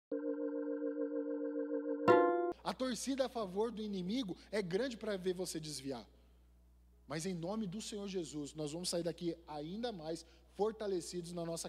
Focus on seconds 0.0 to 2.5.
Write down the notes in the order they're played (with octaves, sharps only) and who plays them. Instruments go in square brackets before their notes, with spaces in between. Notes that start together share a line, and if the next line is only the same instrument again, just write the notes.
[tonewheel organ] D4 A#4 C5
[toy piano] D#4 F#4 B4 [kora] F4